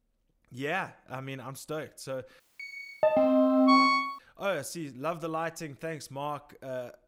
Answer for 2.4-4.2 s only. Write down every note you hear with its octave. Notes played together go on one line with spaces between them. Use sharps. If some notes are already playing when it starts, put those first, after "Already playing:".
C#7
D#5 A5
C4
C#6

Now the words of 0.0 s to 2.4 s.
yeah, I mean, I'm stoked. So,